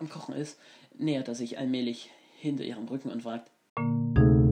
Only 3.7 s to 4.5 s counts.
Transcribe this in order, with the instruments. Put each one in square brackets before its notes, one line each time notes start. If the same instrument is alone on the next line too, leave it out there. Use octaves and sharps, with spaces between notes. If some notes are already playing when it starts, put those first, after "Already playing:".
[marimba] A#2 D3 A#3
[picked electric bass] D2 C3 A3 [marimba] D#4 G#4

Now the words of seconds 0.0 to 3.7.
am Kochen ist, nähert er sich allmählich hinter ihrem Rücken und fragt,